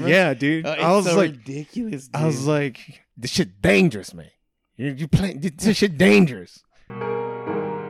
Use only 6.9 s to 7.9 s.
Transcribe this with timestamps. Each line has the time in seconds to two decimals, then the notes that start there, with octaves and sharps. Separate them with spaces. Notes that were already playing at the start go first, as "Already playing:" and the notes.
Already playing: B2 G3 A#3
7.01 G#4 A#4
7.46 G#2 D#3 G3 A#3 G#4 A#4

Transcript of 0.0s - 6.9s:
Yeah, dude. Oh, it's I was so like, ridiculous. Dude. I was like, this shit dangerous, man. You you playing this shit dangerous,